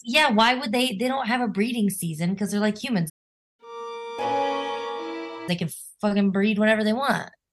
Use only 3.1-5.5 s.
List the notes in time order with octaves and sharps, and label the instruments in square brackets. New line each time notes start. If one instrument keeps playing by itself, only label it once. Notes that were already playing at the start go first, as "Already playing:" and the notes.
[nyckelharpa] A#4 D6
[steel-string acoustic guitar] A#2 B4 G#5 [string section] C#4
[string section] E4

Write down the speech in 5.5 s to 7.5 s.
They can fucking breed whatever they want.